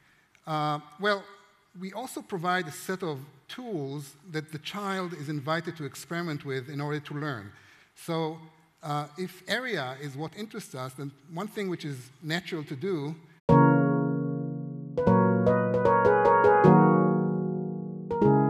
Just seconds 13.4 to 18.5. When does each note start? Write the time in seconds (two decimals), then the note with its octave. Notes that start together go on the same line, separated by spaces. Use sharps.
13.49 C#3 E3 A#3 A#4 C#5
14.98 B4
15.07 A#2 F#3 A#3 A#4 C#5
15.47 B4 D#5
15.74 B4
15.85 A#4 C#5
16.05 G#4 B4
16.25 A#4 C#5
16.44 G#4 B4
16.64 D#3 F#3 A#3 F#4 A#4
18.11 A#4
18.21 C#3 G#3 E4 G#4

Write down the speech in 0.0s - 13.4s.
uh, well, we also provide a set of tools that the child is invited to experiment with in order to learn. So, uh, if area is what interests us, then one thing which is natural to do